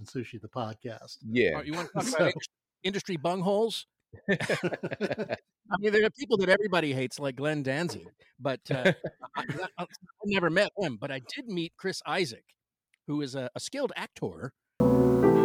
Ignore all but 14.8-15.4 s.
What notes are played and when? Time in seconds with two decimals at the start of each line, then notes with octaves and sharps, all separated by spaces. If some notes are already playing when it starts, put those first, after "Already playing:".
Already playing: D2 C3 F#3 B3
15.23 E3 A3 G4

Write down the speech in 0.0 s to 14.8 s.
Sushi, the podcast." Yeah, you want to talk about industry bungholes? I mean, there are people that everybody hates, like Glenn Danzig, but uh, I, I, never met him. But I did meet Chris Isaak, who is a, a skilled actor